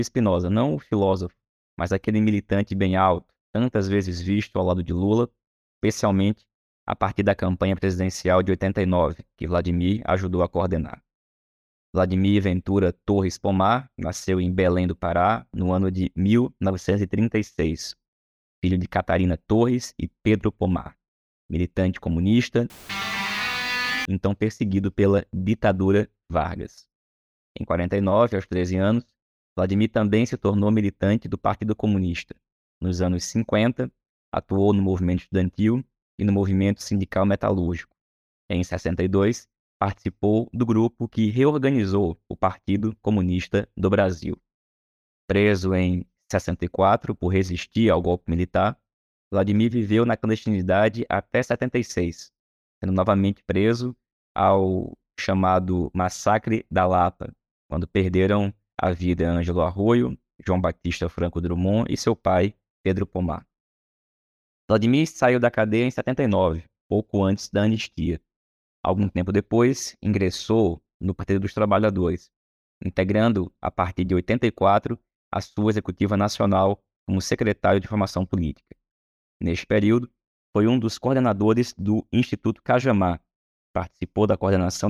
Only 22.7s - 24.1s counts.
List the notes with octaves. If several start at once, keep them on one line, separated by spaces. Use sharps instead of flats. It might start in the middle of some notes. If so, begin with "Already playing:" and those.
G3
A3
G3
G#3
B3
C4